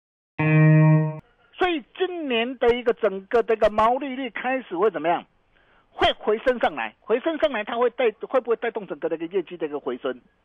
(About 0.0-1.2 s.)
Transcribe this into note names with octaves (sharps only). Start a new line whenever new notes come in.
D#3